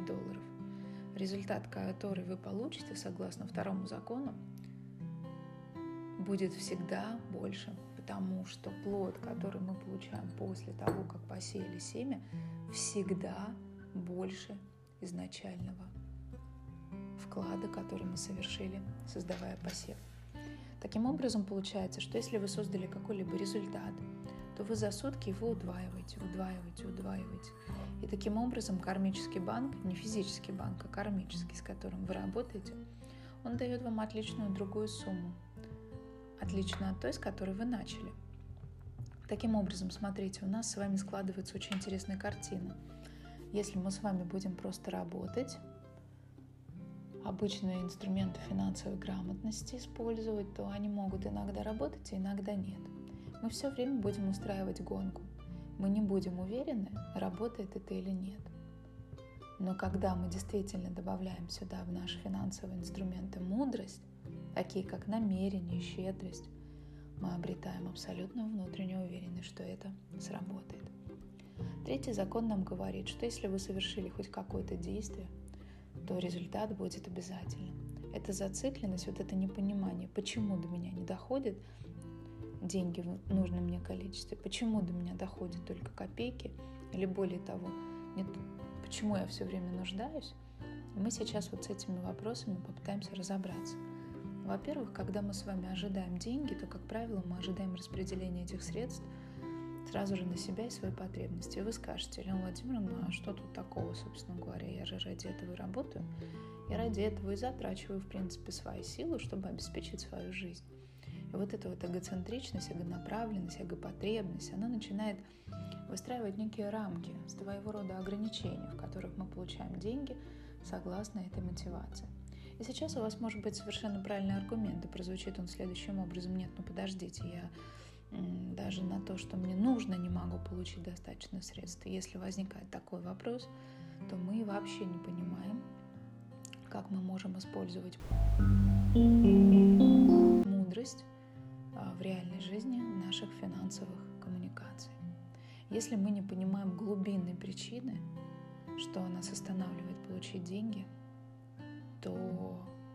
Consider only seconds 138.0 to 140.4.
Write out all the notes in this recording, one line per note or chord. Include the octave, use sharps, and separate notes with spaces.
G#1
G2
G#1
A#3
G3
G3
C4
F4